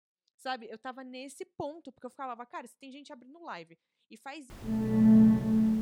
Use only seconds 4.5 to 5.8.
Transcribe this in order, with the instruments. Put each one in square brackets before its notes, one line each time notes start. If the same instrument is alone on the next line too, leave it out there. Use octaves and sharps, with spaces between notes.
[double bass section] B1 C#3 A3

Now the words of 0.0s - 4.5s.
Sabe? Eu tava nesse ponto, porque eu falava, cara, se tem gente abrindo live e faz